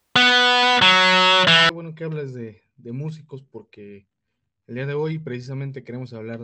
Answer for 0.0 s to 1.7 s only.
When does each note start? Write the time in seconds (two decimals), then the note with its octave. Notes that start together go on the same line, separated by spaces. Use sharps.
0.16 B3
0.82 F#3
1.47 E3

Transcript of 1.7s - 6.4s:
bueno que hablas de, de músicos, porque el día de hoy precisamente queremos hablar